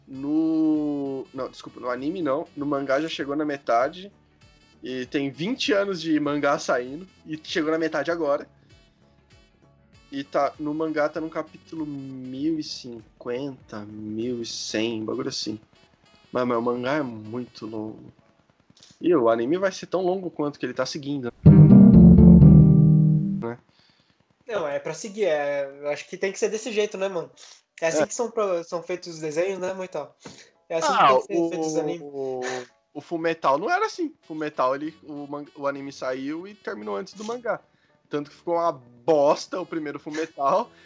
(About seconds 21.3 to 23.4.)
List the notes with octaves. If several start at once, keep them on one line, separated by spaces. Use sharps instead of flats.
D3 D#3 G3
C3 G3 A#3
D2 F3 A3
D2 F3 A3
C3 D#3 G3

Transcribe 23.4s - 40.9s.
né? Não, é pra seguir. É, eu acho que tem que ser desse jeito, né, mano? É assim É. que são, são feitos os desenhos, né, Moital? É assim Ah, que tem que ser feitos os animes. o, o Fullmetal não era assim. Fullmetal, ele, o, o anime saiu e terminou antes do mangá. Tanto que ficou uma bosta o primeiro Fullmetal.